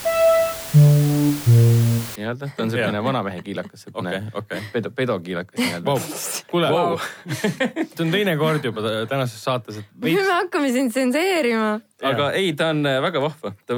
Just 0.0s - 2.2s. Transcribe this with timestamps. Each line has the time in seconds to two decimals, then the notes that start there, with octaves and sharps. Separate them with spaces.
0.05 E5
0.73 D3
1.46 A#2